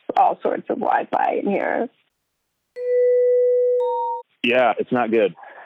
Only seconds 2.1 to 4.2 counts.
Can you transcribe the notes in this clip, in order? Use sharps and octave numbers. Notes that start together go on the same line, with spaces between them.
B4
A#5